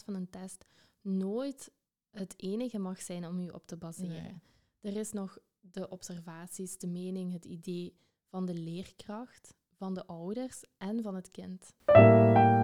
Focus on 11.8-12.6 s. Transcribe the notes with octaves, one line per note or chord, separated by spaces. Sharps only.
D5
A2 G3 A#3 E5
G5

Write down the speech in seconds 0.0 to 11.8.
van een test, nooit het enige mag zijn om je op te baseren. Er is nog de observaties, de mening, het idee van de leerkracht, van de ouders en van het kind.